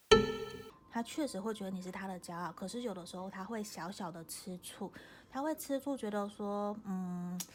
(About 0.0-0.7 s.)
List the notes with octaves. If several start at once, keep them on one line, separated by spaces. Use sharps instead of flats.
A4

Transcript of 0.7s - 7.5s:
他确实会觉得你是他的骄傲，可是有的时候他会小小的吃醋，他会吃醋，觉得说，嗯，